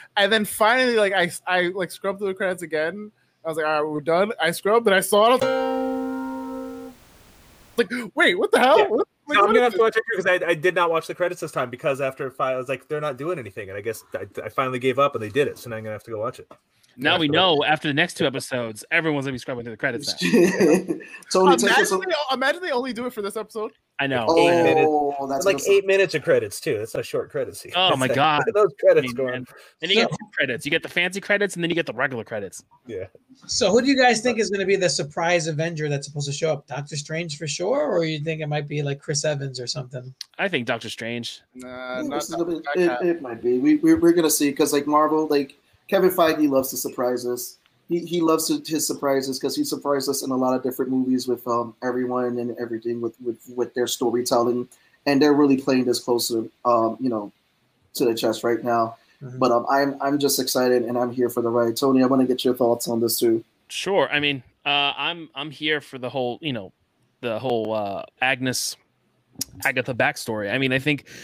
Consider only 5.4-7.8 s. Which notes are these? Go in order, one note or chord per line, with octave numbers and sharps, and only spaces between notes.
C4 A#4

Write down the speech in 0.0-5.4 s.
and then finally like i i like scrubbed through the credits again i was like all right we're done i scrubbed and i saw it i was